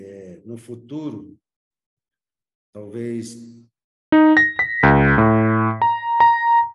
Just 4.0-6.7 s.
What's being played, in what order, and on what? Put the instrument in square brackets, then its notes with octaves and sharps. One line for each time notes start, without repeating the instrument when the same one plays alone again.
[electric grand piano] D#4
A#6
B6
C#2
A2
A#5
A#5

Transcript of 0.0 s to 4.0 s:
é, no futuro, talvez